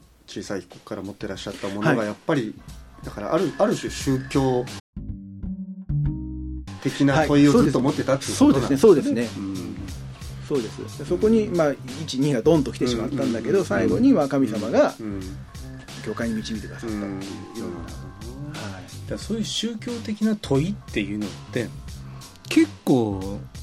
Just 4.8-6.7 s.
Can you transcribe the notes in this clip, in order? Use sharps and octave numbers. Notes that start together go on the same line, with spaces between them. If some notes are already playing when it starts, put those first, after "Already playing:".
G#1
G2
F#3 G3
D3
C2 D#4